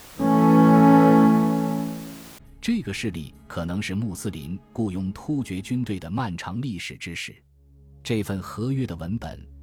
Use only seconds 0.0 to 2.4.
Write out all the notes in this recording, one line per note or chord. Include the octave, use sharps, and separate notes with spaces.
E3 A3 C#4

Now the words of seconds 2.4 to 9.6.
这个势力可能是穆斯林雇佣突厥军队的漫长历史之始。这份合约的文本